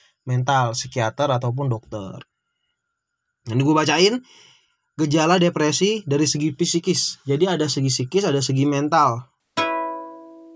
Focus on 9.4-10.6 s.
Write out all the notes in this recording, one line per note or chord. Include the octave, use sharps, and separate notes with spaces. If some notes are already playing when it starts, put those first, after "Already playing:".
E4 B4 C#5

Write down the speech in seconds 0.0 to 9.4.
mental psikiater ataupun dokter ini gue bacain gejala depresi dari segi psikis. Jadi ada segi psikis, ada segi mental